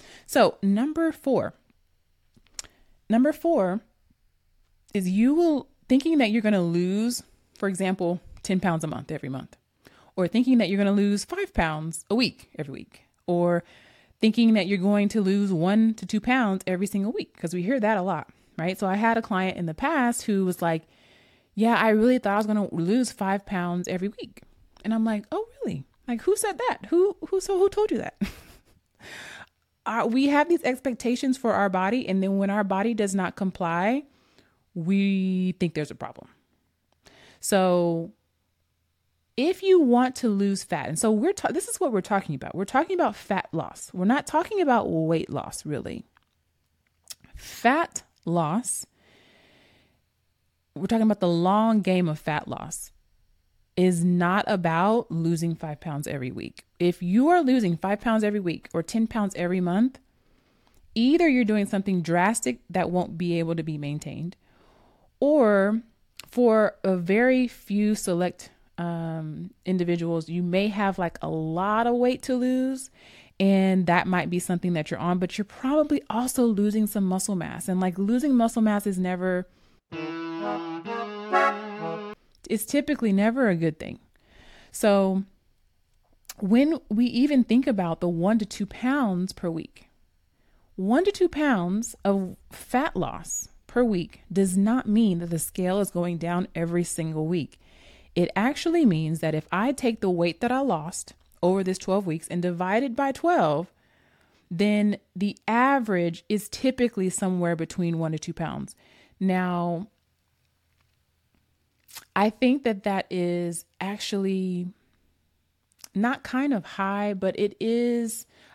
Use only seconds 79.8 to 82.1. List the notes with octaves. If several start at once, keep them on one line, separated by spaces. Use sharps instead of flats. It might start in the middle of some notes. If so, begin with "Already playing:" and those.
D#3 E3
G#3 B3
G#3 A#3
C#4 F#4 C#5 E5
E3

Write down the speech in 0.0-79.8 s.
So, number four. Number four is you will thinking that you're going to lose, for example, 10 pounds a month every month, or thinking that you're going to lose five pounds a week every week, or thinking that you're going to lose one to two pounds every single week, because we hear that a lot, right? So I had a client in the past who was like, Yeah, I really thought I was going to lose five pounds every week. And I'm like, Oh, really? Like, who said that? Who, who, so who told you that? uh, we have these expectations for our body. And then when our body does not comply, we think there's a problem. So if you want to lose fat, and so we're ta- this is what we're talking about. We're talking about fat loss. We're not talking about weight loss, really. Fat loss. We're talking about the long game of fat loss. Is not about losing five pounds every week. If you are losing five pounds every week or 10 pounds every month, either you're doing something drastic that won't be able to be maintained, or for a very few select um, individuals, you may have like a lot of weight to lose. And that might be something that you're on, but you're probably also losing some muscle mass. And like losing muscle mass is never,